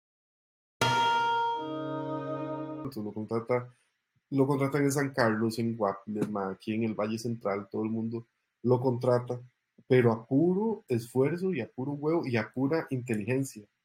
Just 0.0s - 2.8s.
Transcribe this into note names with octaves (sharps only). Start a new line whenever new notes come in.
A#4
C#3 D#4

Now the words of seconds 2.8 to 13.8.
Entonces lo contrata, lo contratan en San Carlos, en Guapiles, aquí en el Valle Central, todo el mundo lo contrata, pero a puro esfuerzo y a puro huevo y a pura inteligencia.